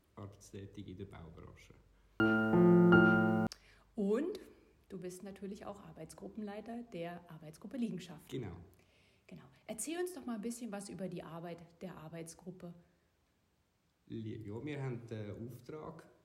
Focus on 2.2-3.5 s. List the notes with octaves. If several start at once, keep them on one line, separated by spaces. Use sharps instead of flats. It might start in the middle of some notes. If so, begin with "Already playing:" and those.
Already playing: A2 F6
F3
A2 F6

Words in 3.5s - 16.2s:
Und du bist natürlich auch Arbeitsgruppenleiter der Arbeitsgruppe Liegenschaft. Genau. Genau. Erzähl uns doch mal ein bisschen was über die Arbeit der Arbeitsgruppe. Ja, wir haben den Auftrag,